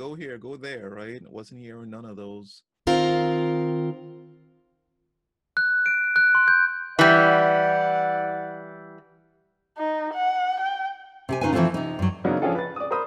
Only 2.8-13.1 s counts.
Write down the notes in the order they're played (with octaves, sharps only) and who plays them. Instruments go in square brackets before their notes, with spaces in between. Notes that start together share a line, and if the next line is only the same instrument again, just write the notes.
[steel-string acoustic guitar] D#3 C4 F4 A#4
[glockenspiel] F#6
D7
F#6
C6
G6
[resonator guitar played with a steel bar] E3 G3 [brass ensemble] D5 F#5
[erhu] D#4
F#5
G5
[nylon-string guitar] C3 G4 G#5
C#3 D#4 F4 B4 G#5
E3 F3 G3 A3 C4 F4
C3 D#4
G2 F#3
[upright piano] C#3 F#3 A#3 B3 D4 D#4
F3 C#4 D4 F4 G#4 A4
B4 A6
D5 D#6
A#4 C5 B5 D#6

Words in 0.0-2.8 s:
Go here, go there, right? wasn't hearing none of those